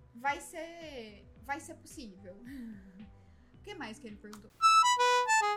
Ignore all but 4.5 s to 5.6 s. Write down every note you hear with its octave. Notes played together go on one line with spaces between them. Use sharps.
E6
B5
B4
A5
G#4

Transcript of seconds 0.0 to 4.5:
Vai ser, vai ser possível. O que mais que ele perguntou?